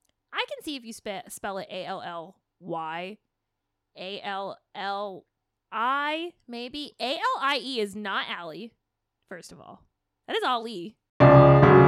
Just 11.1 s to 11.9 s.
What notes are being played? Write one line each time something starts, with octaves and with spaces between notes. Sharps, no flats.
C#2 C#3 F3 D5
D2 C#3 F#3